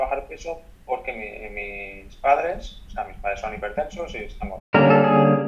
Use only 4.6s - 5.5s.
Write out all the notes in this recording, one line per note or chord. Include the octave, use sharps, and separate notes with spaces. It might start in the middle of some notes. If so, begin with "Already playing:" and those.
D3 G3 A#3 C#4 A#4
A4
G#4